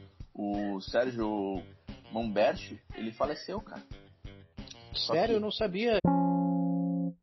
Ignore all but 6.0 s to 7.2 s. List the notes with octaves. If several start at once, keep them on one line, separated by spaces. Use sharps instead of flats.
F3 C#4